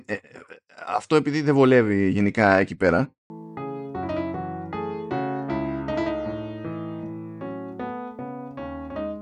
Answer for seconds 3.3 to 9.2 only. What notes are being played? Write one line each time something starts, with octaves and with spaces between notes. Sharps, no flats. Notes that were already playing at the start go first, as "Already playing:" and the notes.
Already playing: E3 A3
C#3 G#4
F#2 F#4
E4
D#4
E4
E3 F#4
A3 G#4
C#3 F#4
C#2 E4
A3 D#4
E4
D#4
A2
E3
A2
F#3 C#4
A3 B3
C#3 B3
D#2 C#4
C#4
G#3 D#4